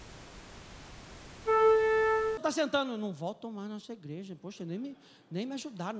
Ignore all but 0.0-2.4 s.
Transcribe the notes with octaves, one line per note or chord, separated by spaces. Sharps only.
A4